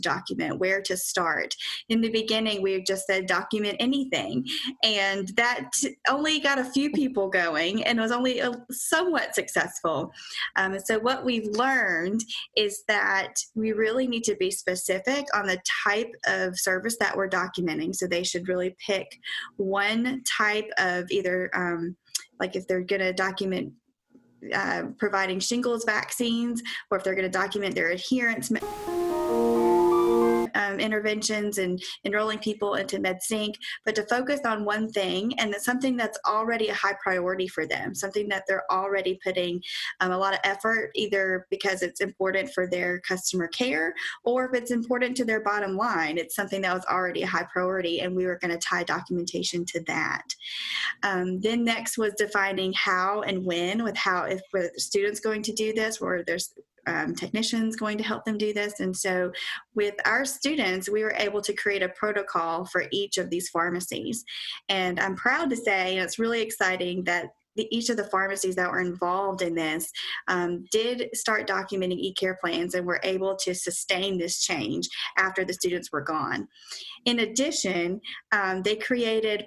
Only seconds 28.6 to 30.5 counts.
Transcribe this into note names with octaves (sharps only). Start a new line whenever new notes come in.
G#4
F4
D#4
A#3
F3
B5
D6
A#3
C5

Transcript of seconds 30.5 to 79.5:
um, interventions and enrolling people into MedSync, but to focus on one thing and that's something that's already a high priority for them, something that they're already putting um, a lot of effort, either because it's important for their customer care or if it's important to their bottom line. It's something that was already a high priority, and we were going to tie documentation to that. Um, then next was defining how and when, with how if the students going to do this, or there's um, technicians going to help them do this. And so, with our students, we were able to create a protocol for each of these pharmacies. And I'm proud to say, and it's really exciting that the, each of the pharmacies that were involved in this um, did start documenting e-care plans and were able to sustain this change after the students were gone. In addition, um, they created